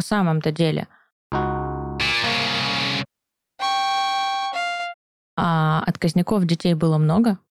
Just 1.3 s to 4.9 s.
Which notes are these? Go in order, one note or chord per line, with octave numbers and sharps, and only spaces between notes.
C#2 D#4 F#4
A#2
C2 C#3 A#3
G5 C#6
F5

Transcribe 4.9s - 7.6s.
а отказников детей было много,